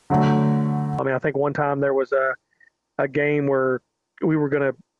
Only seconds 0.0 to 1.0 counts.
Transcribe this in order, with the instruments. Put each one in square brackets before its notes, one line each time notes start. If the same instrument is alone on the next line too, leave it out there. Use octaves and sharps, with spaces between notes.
[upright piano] D3 F#3 A3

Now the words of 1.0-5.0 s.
I mean, I think one time there was a a game where we were gonna